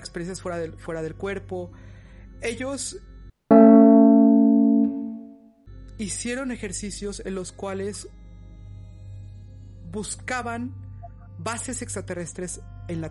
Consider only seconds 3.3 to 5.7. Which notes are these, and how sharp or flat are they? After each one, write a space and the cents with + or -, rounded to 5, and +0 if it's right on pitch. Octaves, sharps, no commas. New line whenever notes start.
A3 +30 C#4 +10